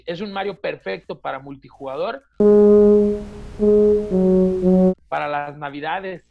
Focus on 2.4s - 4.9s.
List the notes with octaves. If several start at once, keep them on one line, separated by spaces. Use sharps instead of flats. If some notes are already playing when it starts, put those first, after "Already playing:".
Already playing: G#3
G#3
F#3
F#3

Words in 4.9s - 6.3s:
para las navidades